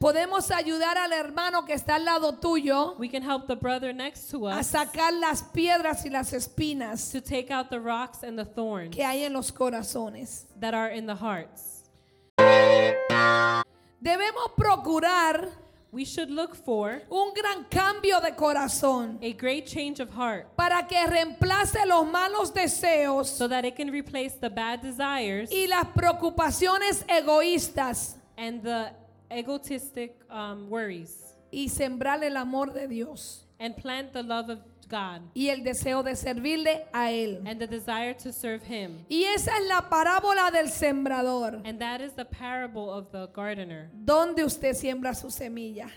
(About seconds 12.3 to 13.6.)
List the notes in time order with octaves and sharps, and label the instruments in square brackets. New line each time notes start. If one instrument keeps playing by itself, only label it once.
[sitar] A2 [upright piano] C5
[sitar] A#2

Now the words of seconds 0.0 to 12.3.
Podemos ayudar al hermano que está al lado tuyo We can help the brother next to a us sacar las piedras y las espinas to take out the rocks and the thorns que hay en los corazones. that are in the hearts.